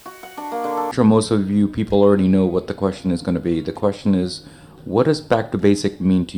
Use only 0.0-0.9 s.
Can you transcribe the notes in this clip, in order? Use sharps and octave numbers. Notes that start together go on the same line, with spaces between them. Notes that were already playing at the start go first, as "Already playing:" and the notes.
F#4
F#5
D4
A#3
D3
A4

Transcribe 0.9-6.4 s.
sure most of you people already know what the question is going to be. The question is, what does back to basic mean to